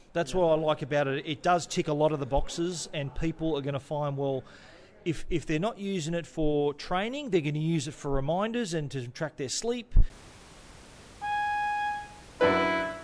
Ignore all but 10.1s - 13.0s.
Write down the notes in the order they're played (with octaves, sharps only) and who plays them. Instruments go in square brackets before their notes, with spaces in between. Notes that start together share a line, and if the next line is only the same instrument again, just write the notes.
[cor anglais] G#5
[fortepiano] F#2 D4 B4 [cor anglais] E4